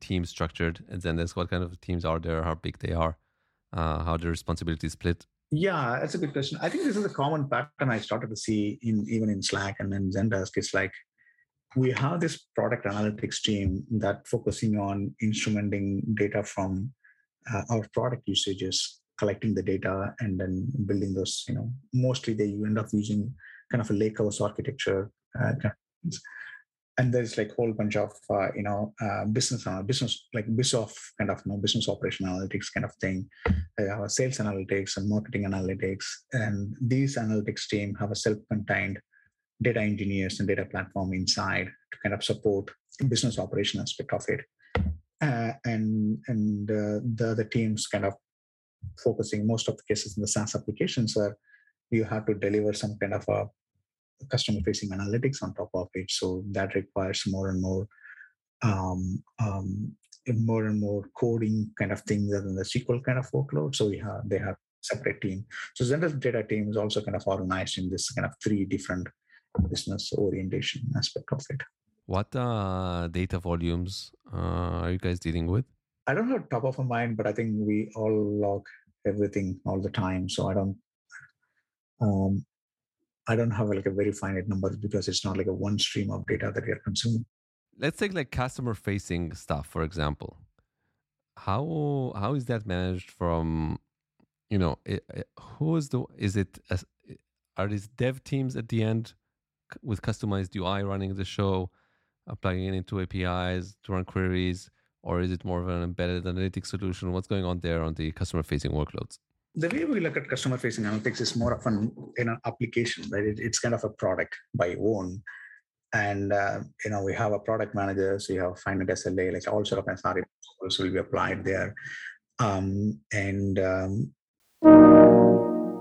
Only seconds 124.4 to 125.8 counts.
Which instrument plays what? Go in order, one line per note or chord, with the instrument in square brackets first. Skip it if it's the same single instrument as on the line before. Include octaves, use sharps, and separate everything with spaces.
[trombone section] A#1 A#2 F#3 D#4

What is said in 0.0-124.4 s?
teams structured at Zendesk? What kind of teams are there? How big they are? Uh, how the responsibilities split? yeah, that's a good question. I think this is a common pattern I started to see in even in Slack and in Zendesk. It's like we have this product analytics team that focusing on instrumenting data from uh, our product usages, collecting the data, and then building those. You know, mostly they end up using kind of a lakehouse architecture. Uh, and there's like a whole bunch of uh, you know uh, business uh, business like BizOps kind of you know business operation analytics kind of thing, uh, sales analytics and marketing analytics, and these analytics team have a self-contained data engineers and data platform inside to kind of support business operation aspect of it. Uh, and and uh, the other teams kind of focusing most of the cases in the SaaS applications where you have to deliver some kind of a customer facing analytics on top of it. So that requires more and more um, um, more and more coding kind of things other than the SQL kind of workload. So we have they have separate team. So Zendesk data team is also kind of organized in this kind of three different business orientation aspect of it. What uh, data volumes uh, are you guys dealing with? I don't have top of my mind, but I think we all log everything all the time. So I don't um, I don't have like a very finite number because it's not like a one stream of data that we are consuming. Let's take like customer-facing stuff, for example. How how is that managed from, you know, who is the is it as- are these dev teams at the end with customized UI running the show, uh, plugging it into APIs to run queries, or is it more of an embedded analytics solution? What's going on there on the customer-facing workloads? the way we look at customer facing analytics is more of an know application right it, it's kind of a product by own and uh, you know we have a product manager so you have finite sla like all sort of SRE will be applied there um, and um,